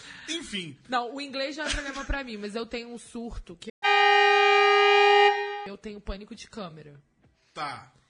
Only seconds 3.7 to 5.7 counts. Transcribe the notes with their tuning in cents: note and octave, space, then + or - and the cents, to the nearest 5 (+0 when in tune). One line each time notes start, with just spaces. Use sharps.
G#4 -30 G5 +0 A#5 +0